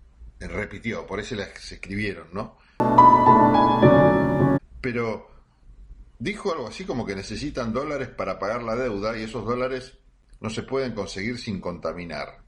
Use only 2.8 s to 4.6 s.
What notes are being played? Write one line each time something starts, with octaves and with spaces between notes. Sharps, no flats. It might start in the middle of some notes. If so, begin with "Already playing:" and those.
Already playing: B2 A3 D4 A5
B5
B2 A3 D4 A5
G#5
F2 D3 F#3 C#4 D5
D3 F#3 C#4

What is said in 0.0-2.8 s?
repitió, por eso las escribieron, ¿no?